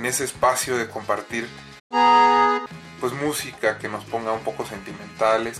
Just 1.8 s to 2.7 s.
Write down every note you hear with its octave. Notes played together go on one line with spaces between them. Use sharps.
B3 G#4 A#5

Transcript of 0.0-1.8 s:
ese espacio de compartir